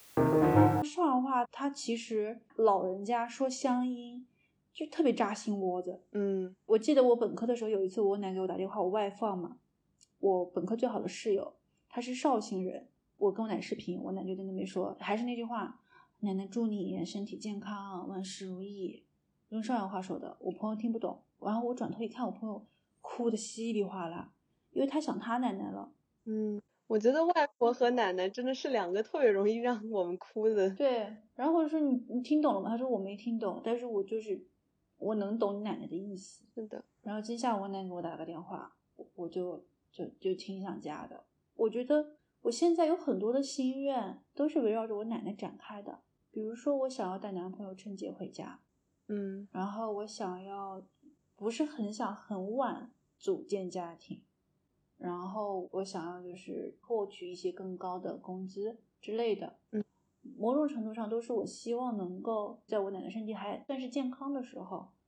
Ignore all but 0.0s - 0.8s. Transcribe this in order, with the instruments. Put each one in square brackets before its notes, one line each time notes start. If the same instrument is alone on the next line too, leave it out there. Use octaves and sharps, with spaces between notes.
[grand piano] C3 D#3
D#3
D3 F3
[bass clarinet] G#2